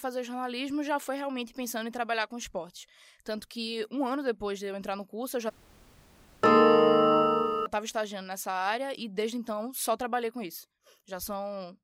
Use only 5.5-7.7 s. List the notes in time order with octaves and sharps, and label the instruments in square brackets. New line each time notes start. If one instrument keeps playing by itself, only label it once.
[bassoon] D#3 [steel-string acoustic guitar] G#3 A#3 [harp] A4 [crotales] D#6 E6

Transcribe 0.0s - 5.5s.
fazer jornalismo, já foi realmente pensando em trabalhar com esporte. Tanto que um ano depois de eu entrar no curso, eu já